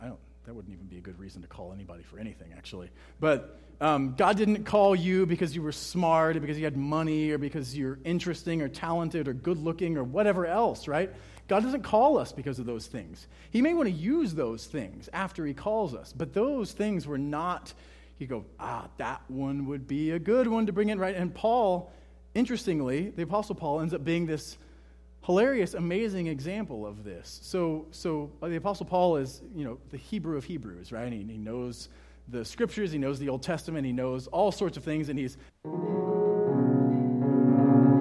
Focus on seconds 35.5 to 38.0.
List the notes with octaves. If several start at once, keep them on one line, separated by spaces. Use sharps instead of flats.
D#3
F3
G#3
F#3
G#3
G#3
C#3
B2
C#3
B2
A#2
C#3
B2
C#3